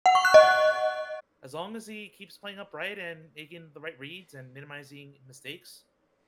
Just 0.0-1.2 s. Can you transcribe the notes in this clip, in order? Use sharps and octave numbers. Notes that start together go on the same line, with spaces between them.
F#5
C#6
F#6
D#5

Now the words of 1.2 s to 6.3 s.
as long as he keeps playing upright and making the right reads and minimizing mistakes,